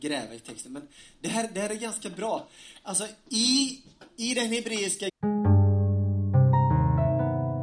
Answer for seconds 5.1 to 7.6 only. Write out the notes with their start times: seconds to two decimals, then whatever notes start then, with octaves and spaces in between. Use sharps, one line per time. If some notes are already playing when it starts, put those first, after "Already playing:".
5.23 G#3
5.44 G2
6.33 C3
6.53 A#5
6.70 D#2
6.97 E5
7.19 B3